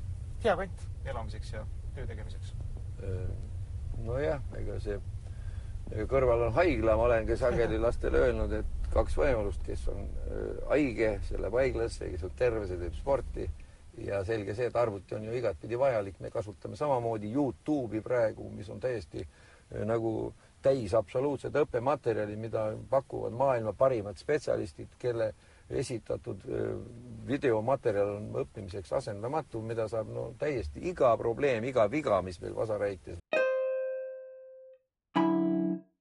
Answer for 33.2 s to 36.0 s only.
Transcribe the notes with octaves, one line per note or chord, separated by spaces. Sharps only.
C5 D#5
F#2 D3 E4 B5